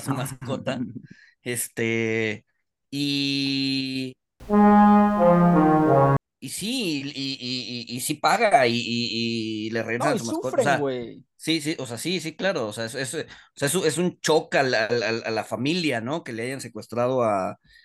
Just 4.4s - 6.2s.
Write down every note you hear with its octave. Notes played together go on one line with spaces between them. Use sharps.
G#3
F3
D#3
C#3